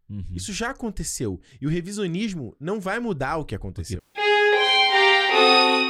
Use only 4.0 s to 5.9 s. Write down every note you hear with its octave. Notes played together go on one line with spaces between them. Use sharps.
G#4
G5 C6
G4 F5 G5 A#5
C4 F#4 A4 D#6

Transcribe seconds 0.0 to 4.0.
Uhum. isso já aconteceu. E o revisionismo não vai mudar o que O que aconteceu.